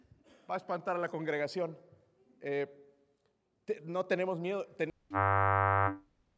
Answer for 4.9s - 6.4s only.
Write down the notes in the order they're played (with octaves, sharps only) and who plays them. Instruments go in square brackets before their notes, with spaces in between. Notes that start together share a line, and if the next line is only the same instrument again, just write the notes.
[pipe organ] G2